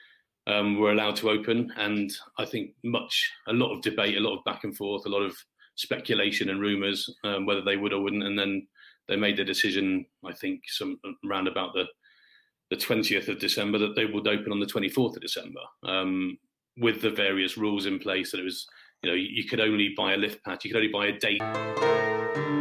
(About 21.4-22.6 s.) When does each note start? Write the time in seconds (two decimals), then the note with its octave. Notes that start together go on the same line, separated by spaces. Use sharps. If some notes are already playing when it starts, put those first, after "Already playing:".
Already playing: A2 A3
21.54 C5
21.77 C5
21.81 A2 A3 A#4
22.35 D3 G3